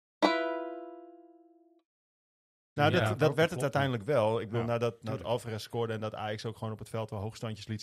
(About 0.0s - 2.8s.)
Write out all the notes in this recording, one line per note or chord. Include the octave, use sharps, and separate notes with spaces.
E4 F4 B4 E5